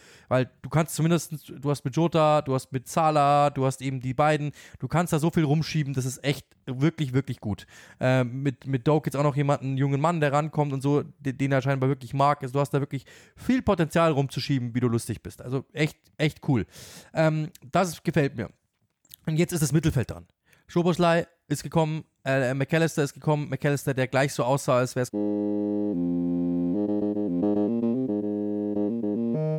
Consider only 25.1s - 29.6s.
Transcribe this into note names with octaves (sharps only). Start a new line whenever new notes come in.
G#2
F2
G#2
G#2
G#2
G#2
F2
G#2
G#2
A#2
A#2
C3
G#2
G#2
G#2
A#2
G#2
A#2
D#3